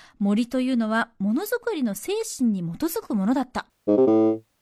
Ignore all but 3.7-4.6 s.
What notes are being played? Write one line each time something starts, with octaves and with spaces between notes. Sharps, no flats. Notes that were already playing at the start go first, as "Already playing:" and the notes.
G#2
C3
A2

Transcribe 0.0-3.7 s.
森というのはものづくりの精神に基づくものだった。